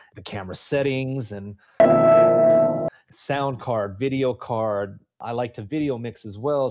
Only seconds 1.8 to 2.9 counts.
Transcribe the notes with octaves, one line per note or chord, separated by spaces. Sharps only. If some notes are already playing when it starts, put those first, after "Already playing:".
Already playing: E5